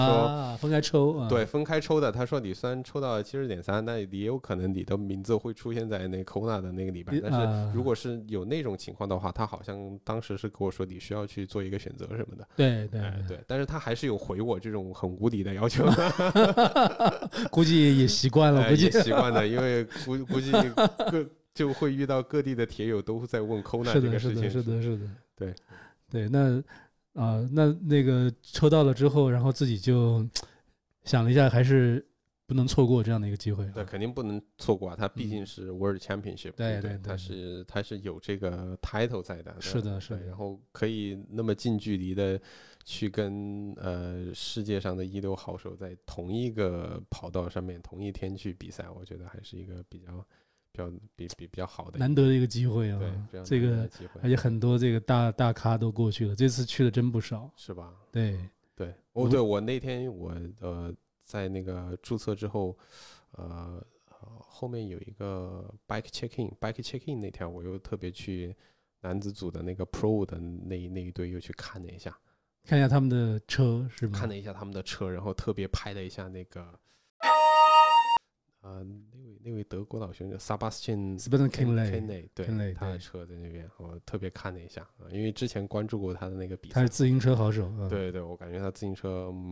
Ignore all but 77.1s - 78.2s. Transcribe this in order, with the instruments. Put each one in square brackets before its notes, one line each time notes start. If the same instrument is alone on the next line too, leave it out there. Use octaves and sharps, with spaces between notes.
[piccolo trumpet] D#5 [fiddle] A#5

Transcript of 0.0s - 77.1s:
啊，分开抽啊。对，分开抽的。他说你虽然抽到七十点三，那也有可能你的名字会出现在那 Kona 的那个里边。但是啊如果是有那种情况的话，他好像当时是跟我说你需要去做一个选择什么的。对对哎，对，但是他还是有回我这种很无理的要求，估计也习惯了，哎估计也习惯了，因为估估计各就会遇到各地的铁友都在问 是的，这个事情。是的，是的， 是的。对对，那啊，那那个抽到了之后，然后自己就想了一下，还是不能错过这样的一个机会。对，肯定不能错过啊！它毕竟是 World Championship，对对，它是它是有这个 title 在的。是的，是的。然后可以那么近距离的去跟呃世界上的一流好手在同一个跑道上面同一天去比赛，我觉得还是一个比较比较比比比较好的难得的一个机会啊！对，这个而且很多这个大大咖都过去了，这次去的真不少，是吧？对对，哦，对我那天我呃。在那个注册之后，呃，后面有一个 bike check in，bike check in 那天我又特别去 男子组的那个 pro 的那那一队又去看了一下，看一下他们的车是吗？看了一下他们的车，然后特别拍了一下那个，